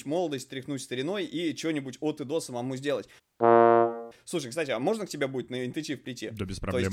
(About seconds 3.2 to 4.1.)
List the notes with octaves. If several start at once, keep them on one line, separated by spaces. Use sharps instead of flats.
A#2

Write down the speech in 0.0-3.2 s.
молодость, тряхнуть стариной и что-нибудь от и до самому сделать.